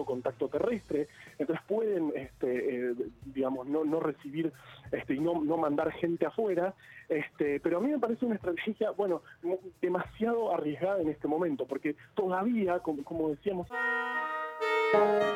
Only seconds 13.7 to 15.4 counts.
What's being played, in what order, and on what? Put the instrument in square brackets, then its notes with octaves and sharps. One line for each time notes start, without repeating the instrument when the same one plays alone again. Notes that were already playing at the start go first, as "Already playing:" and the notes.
[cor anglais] B3 [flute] A#4
[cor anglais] D#4
[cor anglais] D#4 [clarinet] A4 [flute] A#4
[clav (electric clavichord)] G#3 [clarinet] G#4 [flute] F5
[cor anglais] A#3 [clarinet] D#5 [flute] E5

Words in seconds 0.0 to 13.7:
contacto terrestre. Entonces pueden este eh, digamos no, no recibir este y no, no mandar gente afuera este pero a mí me parece una estrategia bueno demasiado arriesgada en este momento porque todavía como, como decíamos